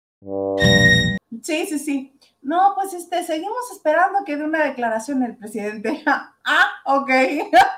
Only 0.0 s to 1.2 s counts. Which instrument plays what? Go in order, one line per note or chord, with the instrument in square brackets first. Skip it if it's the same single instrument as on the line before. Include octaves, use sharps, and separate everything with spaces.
[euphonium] G2
[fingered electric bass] E1 A#1 G3 [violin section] A#6